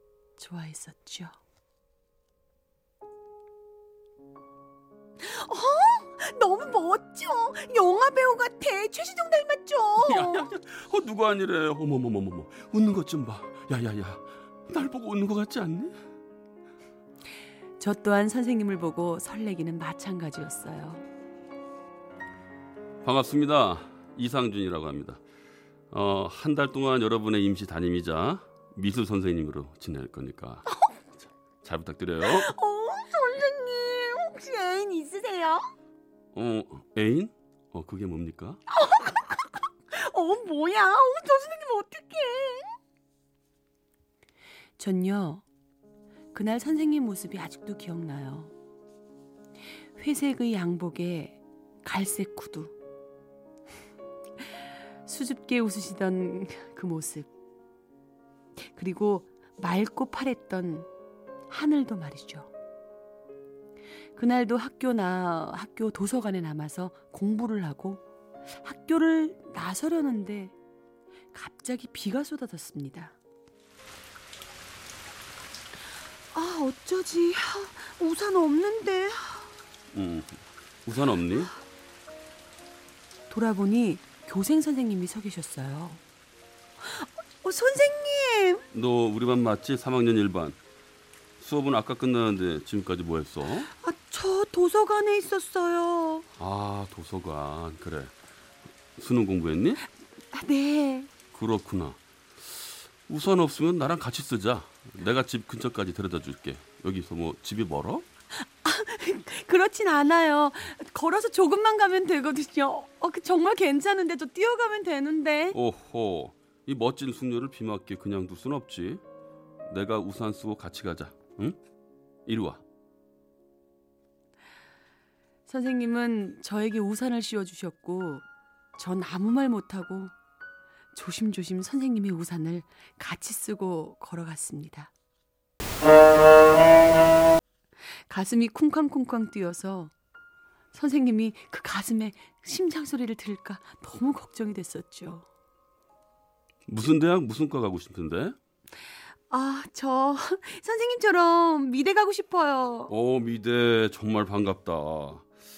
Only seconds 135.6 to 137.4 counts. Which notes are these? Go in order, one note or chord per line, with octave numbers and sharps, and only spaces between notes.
D#3
D#3
E3
E3